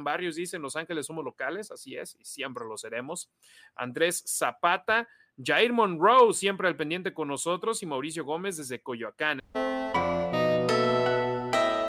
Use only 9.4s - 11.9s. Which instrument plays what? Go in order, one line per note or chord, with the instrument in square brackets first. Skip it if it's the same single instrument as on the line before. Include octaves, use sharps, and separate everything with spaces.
[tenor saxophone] A3 [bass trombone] C4
[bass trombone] F2 [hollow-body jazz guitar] F3 F#5 B5 [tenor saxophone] D4
[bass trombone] B2 [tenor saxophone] D#4
[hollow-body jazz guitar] A#3 [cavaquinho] A4 [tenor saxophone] E5
[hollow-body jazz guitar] F#5
[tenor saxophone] A2 [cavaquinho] D#5 E5 [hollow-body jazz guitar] G5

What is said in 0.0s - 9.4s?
Barrios dice, en Los Ángeles somos locales, así es, y siempre lo seremos. Andrés Zapata, Jair Monroe, siempre al pendiente con nosotros, y Mauricio Gómez desde Coyoacán,